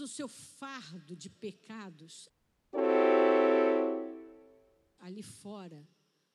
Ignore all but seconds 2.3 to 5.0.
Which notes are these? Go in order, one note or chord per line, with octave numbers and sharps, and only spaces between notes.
C4 E4 F#4 G4 A4 C#5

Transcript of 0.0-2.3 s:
o seu fardo de pecados